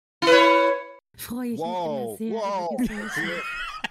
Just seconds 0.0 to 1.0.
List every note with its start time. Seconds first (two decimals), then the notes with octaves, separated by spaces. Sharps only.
0.22 E4
0.27 B4
0.32 C#5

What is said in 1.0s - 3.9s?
freue ich Wow, mich immer sehr. wow. Gesellschaft.